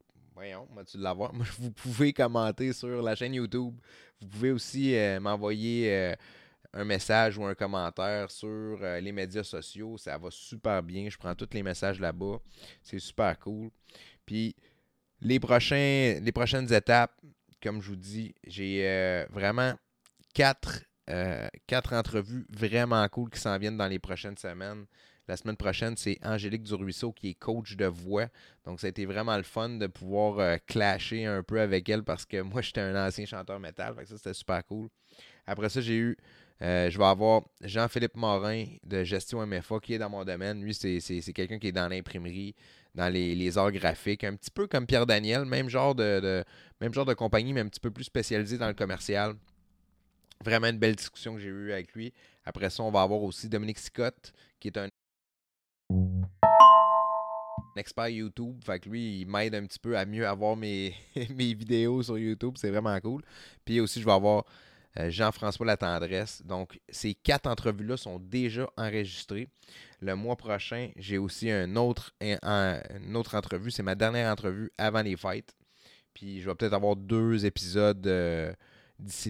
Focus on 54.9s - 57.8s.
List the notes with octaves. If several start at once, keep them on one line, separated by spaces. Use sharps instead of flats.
F#2
E5 A5 A#5
C6